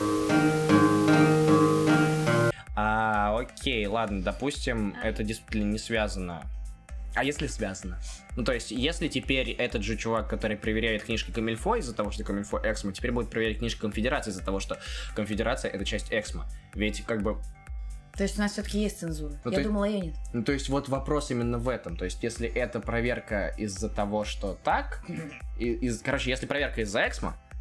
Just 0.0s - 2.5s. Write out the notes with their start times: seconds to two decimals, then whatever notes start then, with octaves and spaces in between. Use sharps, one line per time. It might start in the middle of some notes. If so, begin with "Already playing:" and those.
Already playing: G#2 A#3
0.29 D#3 A#3
0.69 G#2
1.08 D#3
1.13 A#3
1.48 G#2
1.87 D#3 A#3
2.27 A#2